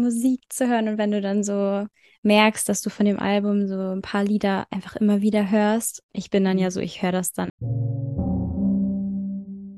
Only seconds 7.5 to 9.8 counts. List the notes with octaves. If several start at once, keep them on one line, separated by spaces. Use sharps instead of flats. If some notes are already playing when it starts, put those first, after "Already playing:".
A#2 C#3
A1 E2 F#3 C4
G3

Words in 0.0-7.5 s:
Musik zu hören. Und wenn du dann so merkst, dass du von dem Album so ein paar Lieder einfach immer wieder hörst. Ich bin dann ja so, ich höre das dann